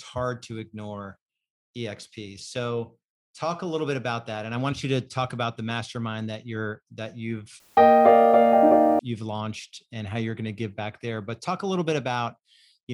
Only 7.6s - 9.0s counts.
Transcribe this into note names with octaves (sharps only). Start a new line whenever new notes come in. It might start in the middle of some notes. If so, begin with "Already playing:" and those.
A#3 D#5 G5
A#3 D5 F5
A#3 D5 F5
D#5 G5
D#4
D5 F5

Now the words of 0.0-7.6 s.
hard to ignore exp so talk a little bit about that and i want you to talk about the mastermind that you're that you've